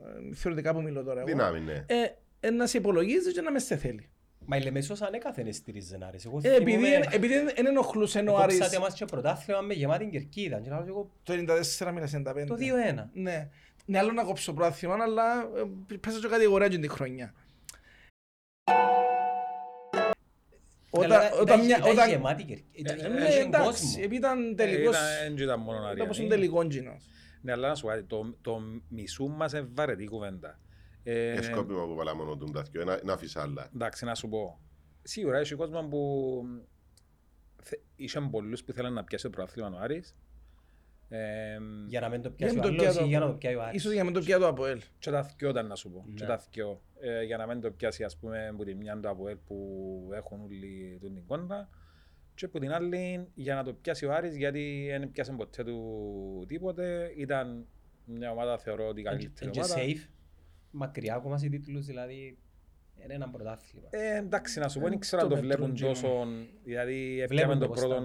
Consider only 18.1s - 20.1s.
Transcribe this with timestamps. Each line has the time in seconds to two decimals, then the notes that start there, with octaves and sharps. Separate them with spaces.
18.68 B4 F#5 A5
19.93 A4 C#5 E5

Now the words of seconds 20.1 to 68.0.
Όταν, Αλλά όταν, ήταν- μια, ήταν όταν, γεμάτη κερκίδα. Ε, Ήταν- ναι, είχε εντάξει, κόσμο. επειδή ήταν Ε, τελικός, ήταν- δεν ήταν μόνο ήταν όπως Αριανή. είναι τελικός γίνος. Ναι, αλλά να σου πω κάτι, το, το μισού μας είναι βαρετή κουβέντα. Ε, Ε, σκόπιμα που βάλα μόνο τον τα δυο, ένα- ένα φυσάλα. εντάξει, να σου πω. Σίγουρα έχει κόσμος που θε- είχε πολλούς που ήθελαν να πιάσει το προάθλημα ο Άρης. Ε, Για να μην το Για πιάσει να ο το άλλος πιάτο ή για να το από- πιάσει ο Άρης. Ίσως για να μην το πιάτο από ελ. και τα θκυο ήταν να σου πω. Και Ναι. τα θκυο. Ε, για να μην το πιάσει ας πούμε που τη μια του ΑΠΟΕΛ που έχουν όλοι τον την κόντρα και που την άλλη για να το πιάσει ο Άρης γιατί δεν πιάσε ποτέ του τίποτε. Ήταν μια ομάδα θεωρώ ότι η καλύτερη Και ομάδα. safe. Μακριά ακόμα σε τίτλους, δηλαδή είναι ένα πρωτάθλημα. Ε, εντάξει, να σου πω, Ε, δεν ξέρω αν το το βλέπουν μετρούν τόσο. Δηλαδή, έπιαμε το το πώς πρώτο ήταν.